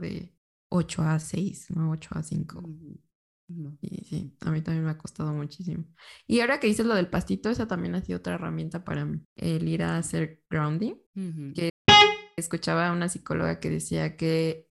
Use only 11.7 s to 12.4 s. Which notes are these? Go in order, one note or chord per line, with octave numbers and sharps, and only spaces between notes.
G#4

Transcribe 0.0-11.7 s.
de 8 a 6, ¿no? 8 a 5. No. Y sí, a mí también me ha costado muchísimo. Y ahora que dices lo del pastito, esa también ha sido otra herramienta para mí, el ir a hacer grounding que